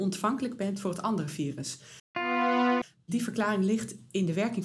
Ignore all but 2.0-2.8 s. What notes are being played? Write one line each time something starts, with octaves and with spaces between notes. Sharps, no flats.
B3 F4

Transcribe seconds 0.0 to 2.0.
ontvankelijk bent voor het andere virus.